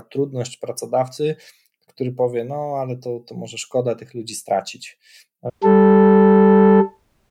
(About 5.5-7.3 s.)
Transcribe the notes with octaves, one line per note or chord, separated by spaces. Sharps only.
G3 A4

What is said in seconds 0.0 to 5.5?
trudność pracodawcy, który powie, no ale to, to może szkoda tych ludzi stracić. No